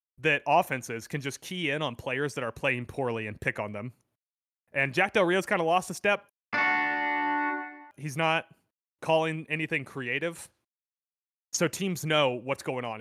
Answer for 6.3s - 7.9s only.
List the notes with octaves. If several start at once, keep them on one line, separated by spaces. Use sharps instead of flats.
D4 F#4